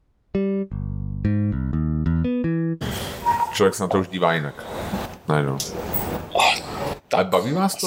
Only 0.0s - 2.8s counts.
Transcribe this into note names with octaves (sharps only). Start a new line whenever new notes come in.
G3
G1
G#2
C2
D#2
E2
B3
E3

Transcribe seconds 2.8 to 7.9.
Člověk se na to už dívá jinak. Najednou. Ale baví vás to?